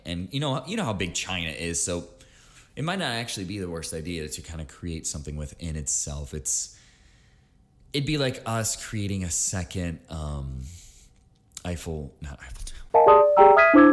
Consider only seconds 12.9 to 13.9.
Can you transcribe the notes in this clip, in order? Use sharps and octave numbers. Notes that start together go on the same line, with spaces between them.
A#4 D#5 F5 G#5 A5
G4 G#4 D5 A5 C6 D#6
D5
G4 G#4 D5 G5 A#5 E6
E5 D#6 F6 G#6 B6 D#7
D4 E4 C5 D6 E6 G#6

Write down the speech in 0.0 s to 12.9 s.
And you know, you know how big China is, so it might not actually be the worst idea to kind of create something within itself. It's it'd be like us creating a second um, Eiffel, not Eiffel Tower.